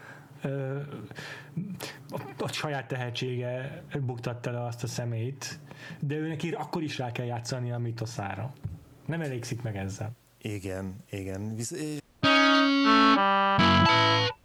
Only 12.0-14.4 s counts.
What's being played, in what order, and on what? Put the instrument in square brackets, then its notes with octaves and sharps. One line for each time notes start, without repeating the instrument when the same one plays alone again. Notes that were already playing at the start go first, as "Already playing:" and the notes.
[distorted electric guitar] C#4 [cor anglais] D#4
[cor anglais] A3
G3
[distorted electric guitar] F#2 A#3 [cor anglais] E4
[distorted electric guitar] B4 A5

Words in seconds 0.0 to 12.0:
ö, a, a saját tehetsége buktatta le azt a szemét, de ő neki akkor is rá kell játszani a mitoszára. Nem elégszik meg ezzel. Igen, igen.